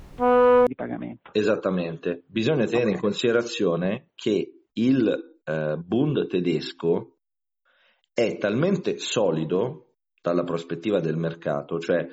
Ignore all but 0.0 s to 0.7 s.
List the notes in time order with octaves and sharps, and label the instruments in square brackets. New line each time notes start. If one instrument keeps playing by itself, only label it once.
[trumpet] B3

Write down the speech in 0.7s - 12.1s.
di pagamento. Esattamente, bisogna tenere in considerazione che il eh, Bund tedesco è talmente solido dalla prospettiva del mercato,